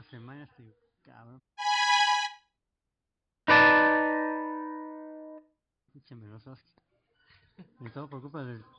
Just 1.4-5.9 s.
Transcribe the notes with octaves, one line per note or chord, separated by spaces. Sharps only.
G#5 B5
D#4 B4 D5 A5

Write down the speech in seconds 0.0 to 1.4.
semana este cabrón,